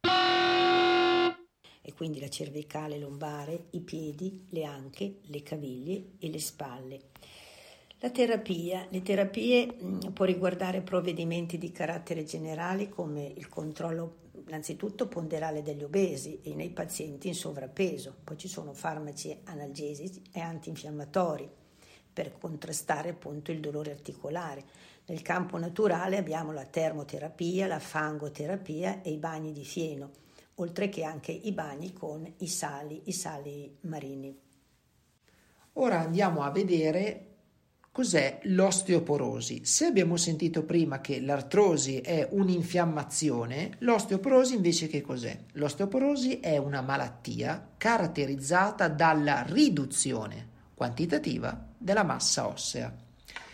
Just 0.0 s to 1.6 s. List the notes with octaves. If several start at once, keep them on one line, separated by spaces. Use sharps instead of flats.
F4 F#5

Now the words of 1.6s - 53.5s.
e quindi la cervicale lombare, i piedi, le anche, le caviglie e le spalle. La terapia. Le terapie mh, mm, può riguardare provvedimenti di carattere generale come il controllo innanzitutto ponderale degli obesi e nei pazienti in sovrappeso, poi ci sono farmaci analgesici e antinfiammatori per contrastare appunto il dolore articolare. Nel campo naturale abbiamo la termoterapia, la fangoterapia e i bagni di fieno, oltre che anche i bagni con i sali, i sali marini. Ora andiamo a vedere cos'è l'osteoporosi. Se abbiamo sentito prima che l'artrosi è un'infiammazione, l'osteoporosi invece che cos'è? L'osteoporosi è una malattia caratterizzata dalla riduzione quantitativa della massa ossea.